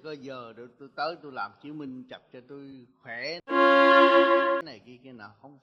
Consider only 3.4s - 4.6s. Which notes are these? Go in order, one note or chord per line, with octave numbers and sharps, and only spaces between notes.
C#4 F4